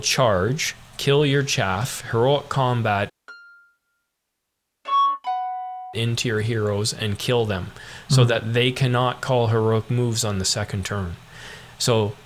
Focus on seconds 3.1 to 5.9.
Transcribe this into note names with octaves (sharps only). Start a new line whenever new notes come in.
F6
D4 C#5 C#6 E6
F#5 B5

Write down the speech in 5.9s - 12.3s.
into your heroes and kill them so that they cannot call heroic moves on the second turn. So